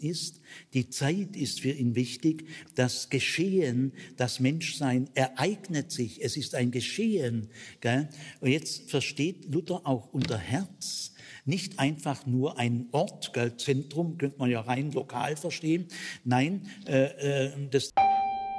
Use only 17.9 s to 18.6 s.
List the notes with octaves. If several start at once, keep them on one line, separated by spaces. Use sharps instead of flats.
G5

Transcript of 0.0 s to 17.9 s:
ist, die Zeit ist für ihn wichtig, das Geschehen, das Menschsein ereignet sich, es ist ein Geschehen. Gell? Und jetzt versteht Luther auch unter Herz nicht einfach nur ein Ort, gell, Zentrum könnte man ja rein lokal verstehen. Nein, äh, äh, das